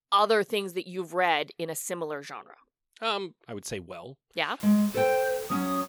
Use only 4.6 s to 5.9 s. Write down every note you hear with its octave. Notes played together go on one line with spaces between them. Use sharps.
G#3
A4 C5 G5
F#3 C#4 D#6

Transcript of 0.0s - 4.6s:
other things that you've read in a similar genre? Um, I would say well. Yeah.